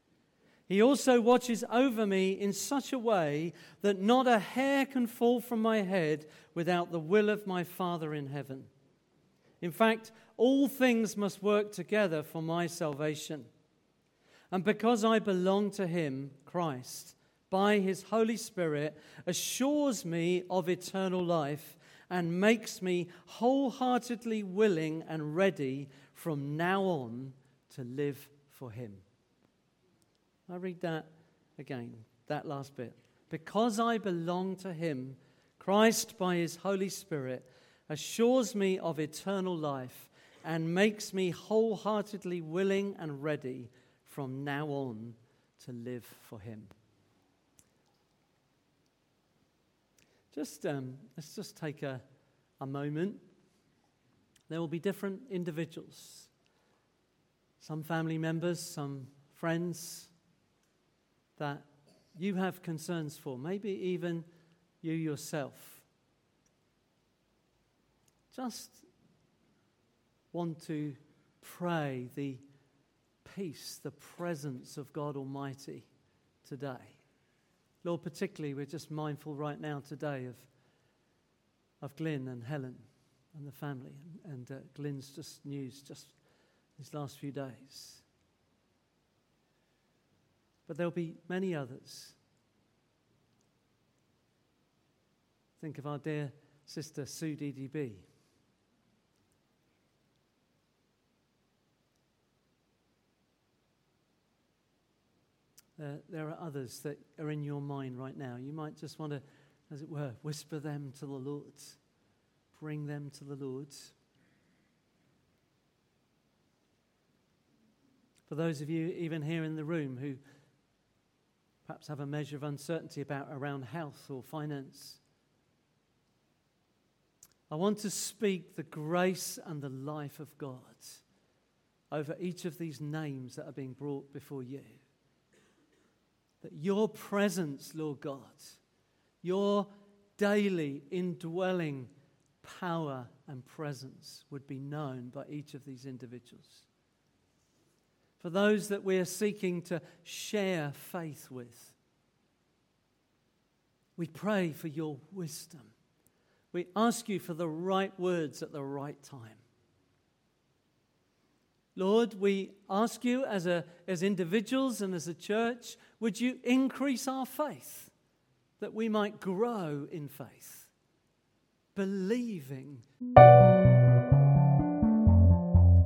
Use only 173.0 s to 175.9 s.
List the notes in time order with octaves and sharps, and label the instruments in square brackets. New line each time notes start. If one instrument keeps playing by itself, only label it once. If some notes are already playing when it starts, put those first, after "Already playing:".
Already playing: [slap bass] B3
[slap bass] B2 [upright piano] D5 F#5
[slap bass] F#3
B2
B3
C#3
F3
D4
A3
F2
F3
F2